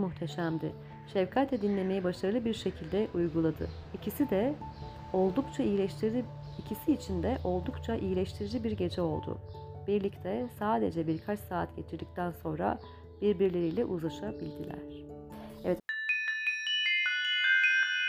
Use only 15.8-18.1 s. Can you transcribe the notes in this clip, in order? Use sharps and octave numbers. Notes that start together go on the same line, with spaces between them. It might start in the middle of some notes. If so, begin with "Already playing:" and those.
A6
D#7
A6
D#7
F#7
C7
F#6
F#7
G6
D#7
G6